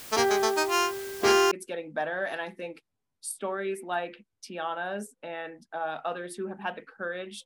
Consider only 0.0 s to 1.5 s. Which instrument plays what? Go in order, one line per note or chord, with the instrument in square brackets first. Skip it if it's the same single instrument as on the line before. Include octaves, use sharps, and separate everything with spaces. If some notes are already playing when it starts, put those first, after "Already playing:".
[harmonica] A3
[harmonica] A#3 [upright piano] G4
[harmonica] G#3
A3
D#4
F4
[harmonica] G#3 A#3 F4 [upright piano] G4